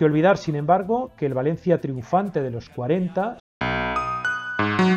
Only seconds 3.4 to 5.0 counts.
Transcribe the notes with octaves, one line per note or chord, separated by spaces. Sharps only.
B1
D#6
F#6
G#2
F#3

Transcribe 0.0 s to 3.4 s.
olvidar, sin embargo, que el Valencia triunfante de los 40